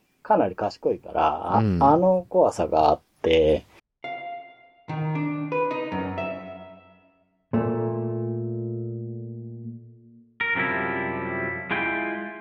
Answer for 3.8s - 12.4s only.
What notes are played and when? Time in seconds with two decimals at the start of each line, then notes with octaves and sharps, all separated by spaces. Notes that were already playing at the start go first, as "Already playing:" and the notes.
4.04 F5
4.89 D#3
5.15 D4
5.52 B4
5.71 D#4
5.92 F#2
6.18 E5
7.53 A#2 A3
10.41 A#4
10.55 F#2 C3 F3 G3 E4
11.71 G#3 E4 F4 G5